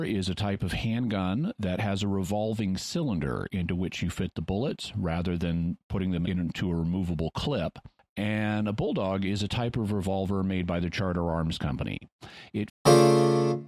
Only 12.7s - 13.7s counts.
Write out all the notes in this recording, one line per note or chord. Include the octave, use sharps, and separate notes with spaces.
C#3 A3 D4 F4 C5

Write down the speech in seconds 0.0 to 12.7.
is a type of handgun that has a revolving cylinder into which you fit the bullets rather than putting them into a removable clip. And a Bulldog is a type of revolver made by the Charter Arms Company. It